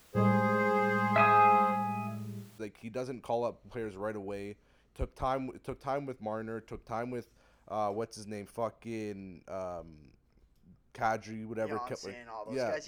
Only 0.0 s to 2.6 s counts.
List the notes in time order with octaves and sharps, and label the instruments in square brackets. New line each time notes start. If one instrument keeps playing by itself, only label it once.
[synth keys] A2 G3 G#3 [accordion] G#4 C5
[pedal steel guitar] E5 G#5 D#6